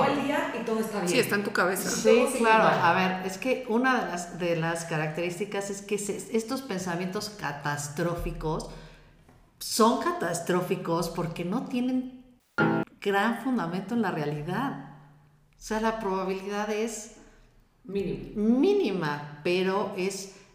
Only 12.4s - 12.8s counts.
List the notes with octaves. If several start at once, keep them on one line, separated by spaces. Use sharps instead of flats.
C3 E3 A3 F6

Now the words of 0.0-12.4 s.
el día y todo está bien. Sí, está en tu cabeza. Sí, claro. igual. A ver, es que una de las, de las características es que se- estos pensamientos catastróficos son catastróficos porque no tienen